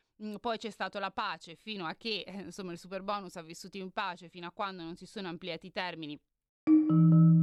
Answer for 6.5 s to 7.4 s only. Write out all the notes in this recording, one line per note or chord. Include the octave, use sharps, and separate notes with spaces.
D#4
E3
E3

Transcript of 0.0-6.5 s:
Mm, poi c'è stata la pace fino a che eh, insomma il super bonus ha vissuto in pace fino a quando non si sono ampliati i termini